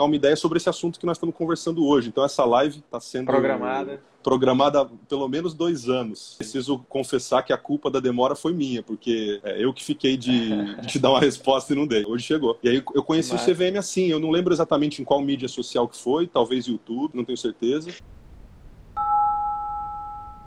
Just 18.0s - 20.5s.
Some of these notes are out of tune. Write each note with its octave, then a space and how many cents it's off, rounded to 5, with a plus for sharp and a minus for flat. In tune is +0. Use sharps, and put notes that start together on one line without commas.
G#5 +0 E6 +0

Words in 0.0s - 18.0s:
uma ideia sobre esse assunto que nós estamos conversando hoje. Então, essa live está sendo programada programada há pelo menos dois anos. Preciso confessar que a culpa da demora foi minha, porque é, eu que fiquei de, de te dar uma resposta e não dei. Hoje chegou. E aí eu conheci Mas... o CVM assim, eu não lembro exatamente em qual mídia social que foi, talvez YouTube, não tenho certeza.